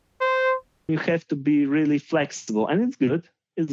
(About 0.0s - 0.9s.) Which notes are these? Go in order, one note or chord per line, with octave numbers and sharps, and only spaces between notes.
C5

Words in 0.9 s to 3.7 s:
you have to be really flexible, and it's good. It's